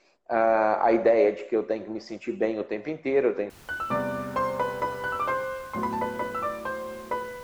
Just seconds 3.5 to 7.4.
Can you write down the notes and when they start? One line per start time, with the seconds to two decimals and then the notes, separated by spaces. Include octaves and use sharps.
3.69 F#6
3.80 E6
3.90 E2 C3 G3 B3 D5 D6
4.36 C5 C6
4.59 B4 B5
4.82 B4 B5
5.04 F#6
5.12 E6
5.20 D6
5.28 C5 C6
5.73 A2 F#3 B3 C6
5.83 B5
5.93 A5
6.01 B4 B5
6.19 B4 B5
6.35 E6
6.42 D5 D6
6.65 C5 C6
7.11 B4 B5